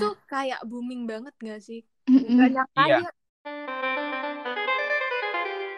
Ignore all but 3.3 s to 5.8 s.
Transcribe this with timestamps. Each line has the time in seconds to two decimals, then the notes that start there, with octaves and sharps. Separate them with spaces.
3.46 D4
3.68 C4
3.82 C4
3.97 D4
4.12 C4
4.23 D4
4.45 B3
4.56 G#4
4.67 C5
4.78 D5
4.89 D5
5.00 C5
5.11 B4
5.22 G#4
5.34 F4
5.45 G4